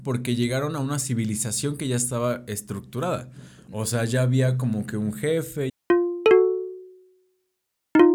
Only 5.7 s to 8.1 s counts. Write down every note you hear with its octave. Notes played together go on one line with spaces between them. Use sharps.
F4
A4
F#4
D#4
F4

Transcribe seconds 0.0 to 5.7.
porque llegaron a una civilización que ya estaba estructurada. O sea, ya había como que un jefe,